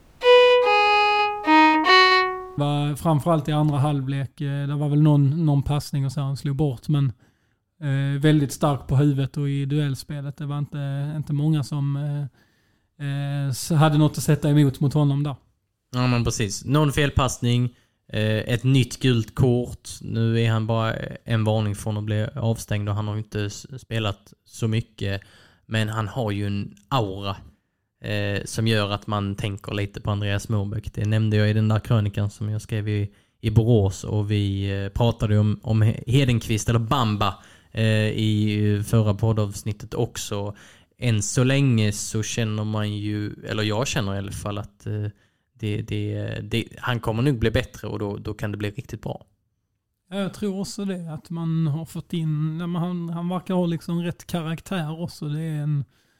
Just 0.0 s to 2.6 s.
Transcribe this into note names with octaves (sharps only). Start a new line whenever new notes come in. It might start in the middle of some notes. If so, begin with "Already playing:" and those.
B4
G#4
D#4
F#4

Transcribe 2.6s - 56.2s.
Var, framförallt i andra halvlek. Eh, det var väl någon, någon passning och så han slog bort. Men eh, väldigt stark på huvudet och i duellspelet. Det var inte, inte många som eh, eh hade något att sätta emot mot honom där. Ja men precis. Någon felpassning. Eh, ett nytt gult kort. Nu är han bara en varning från att bli avstängd och han har inte spelat så mycket. Men han har ju en aura eh, som gör att man tänker lite på Andreas Morbäck. Det nämnde jag i den där krönikan som jag skrev i, i Borås och vi eh, pratade om, om Hedenqvist, eller Bamba, eh, i förra poddavsnittet också. Än så länge så känner man ju, eller jag känner i alla fall att eh, det, det, det, han kommer nog bli bättre och då, då kan det bli riktigt bra. Jag tror också det, att man har fått in, han, han verkar ha liksom rätt karaktär också. Det är en,